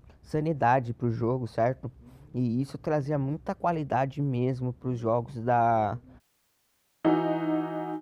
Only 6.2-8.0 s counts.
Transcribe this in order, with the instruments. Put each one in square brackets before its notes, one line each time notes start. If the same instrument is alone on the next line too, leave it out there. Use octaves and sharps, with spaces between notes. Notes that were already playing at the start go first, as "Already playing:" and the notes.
[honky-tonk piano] E3 D#4 F#4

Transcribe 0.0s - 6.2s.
sanidade pro jogo, certo? E isso trazia muita qualidade mesmo para os jogos da,